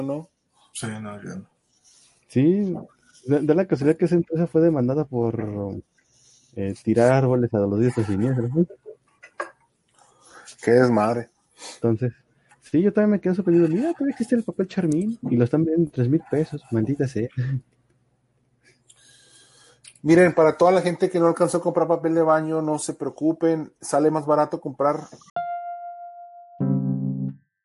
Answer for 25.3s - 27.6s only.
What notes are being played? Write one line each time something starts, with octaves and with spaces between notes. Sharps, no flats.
F5
C#3 G3 C4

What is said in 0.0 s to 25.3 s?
¿no? Sí, no, ya no. Sí, da da la casualidad que esa empresa fue demandada por eh, tirar árboles a los de siniestros. ¿no? Qué desmadre. Entonces, sí, yo también me quedo sorprendido. Mira, todavía existe el papel Charmín y lo están vendiendo en tres mil pesos. Maldita sea. Miren, para toda la gente que no alcanzó a comprar papel de baño, no se preocupen, sale más barato comprar